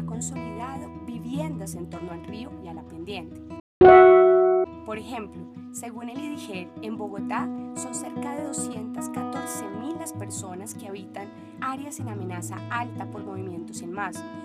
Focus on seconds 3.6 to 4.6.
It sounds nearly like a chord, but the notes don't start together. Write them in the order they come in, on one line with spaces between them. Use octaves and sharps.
F#4 F#5 E5